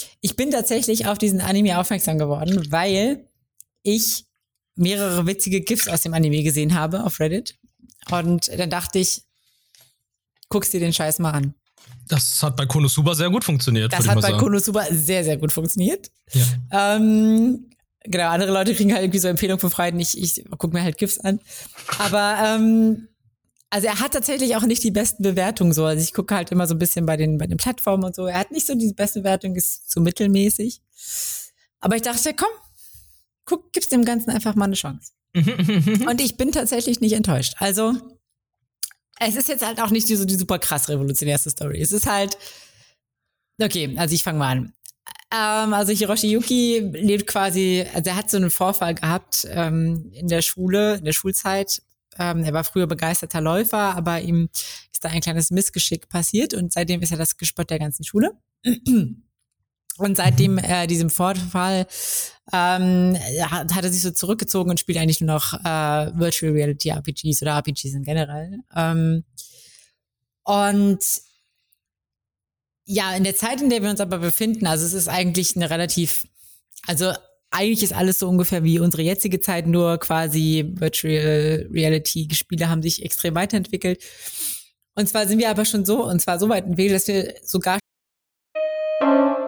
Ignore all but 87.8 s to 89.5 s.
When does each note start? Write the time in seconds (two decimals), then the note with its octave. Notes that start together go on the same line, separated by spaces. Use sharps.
88.56 D#5
89.01 C#4 D4 C5 D5 E5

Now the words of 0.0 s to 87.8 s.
Ich bin tatsächlich auf diesen Anime aufmerksam geworden, weil ich mehrere witzige GIFs aus dem Anime gesehen habe auf Reddit. Und dann dachte ich, guckst dir den Scheiß mal an. Das hat bei Konosuba sehr gut funktioniert. Das hat bei sagen. Konosuba sehr, sehr gut funktioniert. Ja. Ähm, genau, andere Leute kriegen halt irgendwie so Empfehlungen für Freuden. Ich, ich gucke mir halt GIFs an. Aber ähm, also er hat tatsächlich auch nicht die besten Bewertungen so. Also ich gucke halt immer so ein bisschen bei den, bei den Plattformen und so. Er hat nicht so die beste Bewertung, ist so mittelmäßig. Aber ich dachte, komm, guck, gib's dem Ganzen einfach mal eine Chance. und ich bin tatsächlich nicht enttäuscht. Also, es ist jetzt halt auch nicht die, so die super krass revolutionärste Story. Es ist halt, okay, also ich fange mal an. Ähm, also Hiroshi Yuki lebt quasi, also er hat so einen Vorfall gehabt ähm, in der Schule, in der Schulzeit, ähm, er war früher begeisterter Läufer, aber ihm ist da ein kleines Missgeschick passiert und seitdem ist er das Gespött der ganzen Schule. Und seitdem äh, diesem Vorfall ähm, hat, hat er sich so zurückgezogen und spielt eigentlich nur noch äh, Virtual Reality RPGs oder RPGs in generell. Ähm, und ja, in der Zeit, in der wir uns aber befinden, also es ist eigentlich eine relativ, also eigentlich ist alles so ungefähr wie unsere jetzige Zeit, nur quasi Virtual Reality Spiele haben sich extrem weiterentwickelt. Und zwar sind wir aber schon so, und zwar so weit entwickelt, dass wir sogar